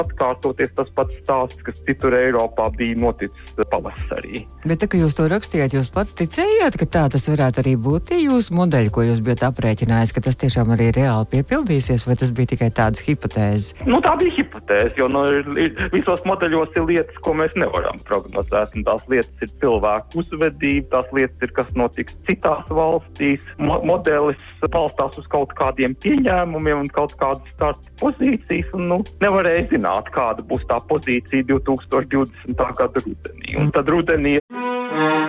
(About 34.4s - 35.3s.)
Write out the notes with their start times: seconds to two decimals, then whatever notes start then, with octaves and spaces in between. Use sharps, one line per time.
34.53 B3
34.92 D#3